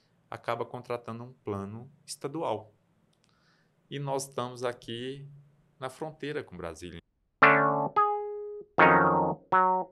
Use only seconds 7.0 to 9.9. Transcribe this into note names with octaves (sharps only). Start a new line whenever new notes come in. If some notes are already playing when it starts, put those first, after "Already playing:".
D3 A3 C#4 D4
G#4
F2 D#3 F#3 C#4 D#4
F#3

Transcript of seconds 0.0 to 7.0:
acaba contratando um plano estadual. E nós estamos aqui na fronteira com Brasília.